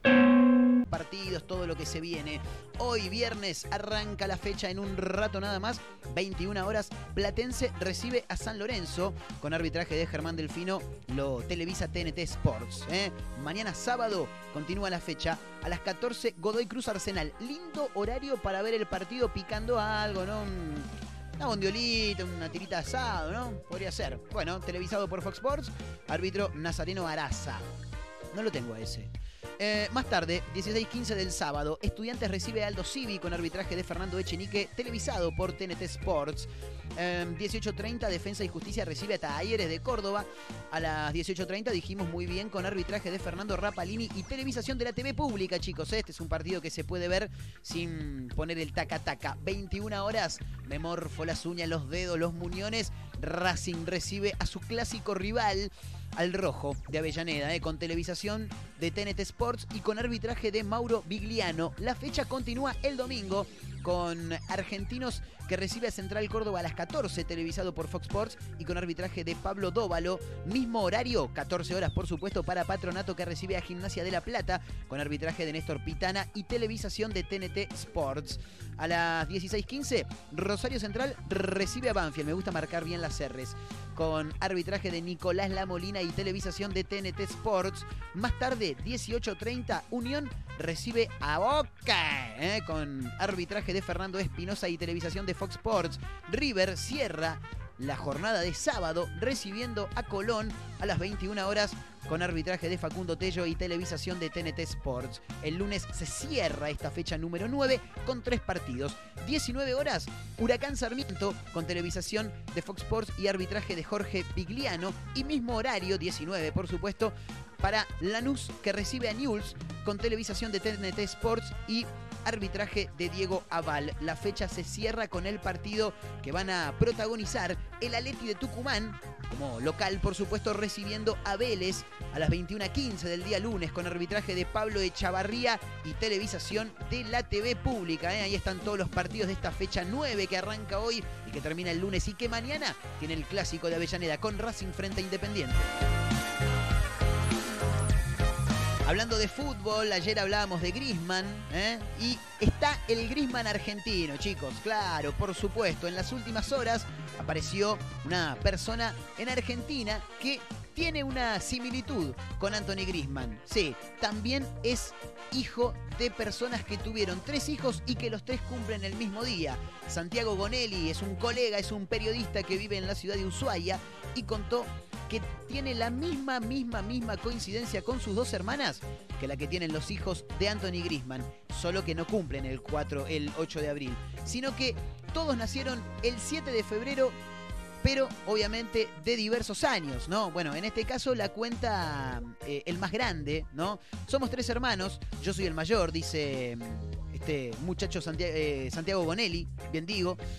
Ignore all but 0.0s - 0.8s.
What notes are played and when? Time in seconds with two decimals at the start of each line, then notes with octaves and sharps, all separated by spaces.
0.05 B3 C5 C#5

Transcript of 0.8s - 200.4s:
partidos, todo lo que se viene. Hoy viernes arranca la fecha en un rato nada más, 21 horas, Platense recibe a San Lorenzo con arbitraje de Germán Delfino, lo televisa TNT Sports. ¿eh? Mañana sábado continúa la fecha, a las 14 Godoy Cruz Arsenal, lindo horario para ver el partido picando algo, ¿no? Un- una bondiolita, una tirita asado, ¿no? Podría ser. Bueno, televisado por Fox Sports, árbitro Nazareno Araza. No lo tengo a ese. Eh, más tarde, 16.15 del sábado, Estudiantes recibe a Aldo Civi con arbitraje de Fernando Echenique, televisado por TNT Sports. Eh, 18.30, Defensa y Justicia recibe a Talleres de Córdoba. A las 18.30 dijimos muy bien con arbitraje de Fernando Rapalini y televisación de la TV pública, chicos. Este es un partido que se puede ver sin poner el taca-taca. 21 horas, me morfo las uñas, los dedos, los muñones. Racing recibe a su clásico rival al rojo de Avellaneda, eh, con televisación de TNT Sports y con arbitraje de Mauro Bigliano. La fecha continúa el domingo con Argentinos que recibe a Central Córdoba a las 14, televisado por Fox Sports y con arbitraje de Pablo Dóvalo. Mismo horario, 14 horas por supuesto, para Patronato que recibe a Gimnasia de la Plata con arbitraje de Néstor Pitana y televisación de TNT Sports. A las 16.15, Rosario Central recibe a Banfield. Me gusta marcar bien las R's con arbitraje de Nicolás Lamolina y televisación de TNT Sports. Más tarde, 18.30, Unión recibe a Boca ¿eh? con arbitraje de Fernando Espinosa y televisación de Fox Sports. River cierra la jornada de sábado recibiendo a Colón a las 21 horas con arbitraje de Facundo Tello y televisación de TNT Sports. El lunes se cierra esta fecha número 9 con tres partidos. 19 horas, Huracán Sarmiento con televisación de Fox Sports y arbitraje de Jorge Pigliano. Y mismo horario, 19 por supuesto, para Lanús que recibe a Newell's con televisación de TNT Sports y arbitraje de Diego Aval. La fecha se cierra con el partido que van a protagonizar el Aleti de Tucumán, como local por supuesto recibiendo a Vélez a las 21.15 del día lunes con arbitraje de Pablo Echavarría y televisación de la TV pública. ¿eh? Ahí están todos los partidos de esta fecha 9 que arranca hoy y que termina el lunes y que mañana tiene el clásico de Avellaneda con Racing frente a Independiente. Hablando de fútbol, ayer hablábamos de Grisman y está el Grisman argentino, chicos. Claro, por supuesto, en las últimas horas apareció una persona en Argentina que tiene una similitud con Anthony Grisman. Sí, también es hijo de personas que tuvieron tres hijos y que los tres cumplen el mismo día. Santiago Gonelli es un colega, es un periodista que vive en la ciudad de Ushuaia y contó que tiene la misma, misma, misma coincidencia con sus dos hermanas que la que tienen los hijos de Anthony Grisman, solo que no cumplen el 4, el 8 de abril, sino que todos nacieron el 7 de febrero pero obviamente de diversos años, ¿no? Bueno, en este caso la cuenta eh, el más grande, ¿no? Somos tres hermanos, yo soy el mayor, dice este muchacho Santiago, eh, Santiago Bonelli, bien digo.